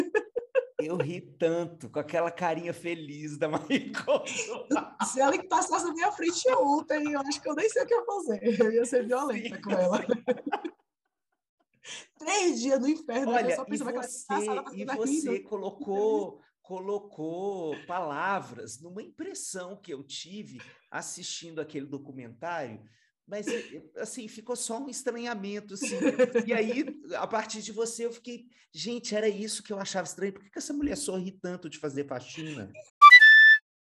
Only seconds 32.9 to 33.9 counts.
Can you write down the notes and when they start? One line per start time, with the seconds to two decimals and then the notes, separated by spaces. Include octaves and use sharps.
33.02 D6
33.11 B6
33.20 A6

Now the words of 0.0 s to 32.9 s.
Eu ri tanto com aquela carinha feliz da Marie Kondo. Se ela passasse na minha frente ontem, eu acho que eu nem sei o que ia fazer. Eu ia ser violenta Sim. com ela. Três dias no inferno. Olha, e você, e você colocou, colocou palavras numa impressão que eu tive assistindo aquele documentário, mas assim, ficou só um estranhamento, assim. E aí, a partir de você, eu fiquei, gente, era isso que eu achava estranho. Por que, que essa mulher sorri tanto de fazer faxina?